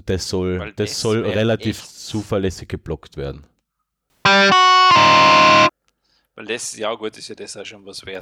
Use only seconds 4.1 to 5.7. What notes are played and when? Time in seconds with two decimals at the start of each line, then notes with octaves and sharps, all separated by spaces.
4.26 G3
4.52 F#4
4.91 D#4 F4